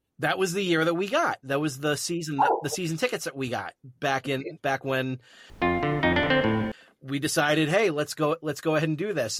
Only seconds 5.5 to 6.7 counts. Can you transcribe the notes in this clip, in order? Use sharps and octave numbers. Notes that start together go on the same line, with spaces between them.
F2 F4
D3
F2 D#4
D4
D3
C4
A2